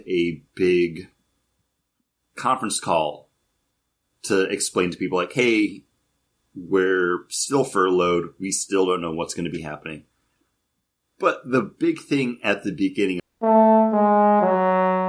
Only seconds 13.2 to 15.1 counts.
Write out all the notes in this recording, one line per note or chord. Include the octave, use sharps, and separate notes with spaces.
A3
G#3
F#3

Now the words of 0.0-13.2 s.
a big conference call to explain to people like, hey, we're still furloughed. We still don't know what's going to be happening. But the big thing at the beginning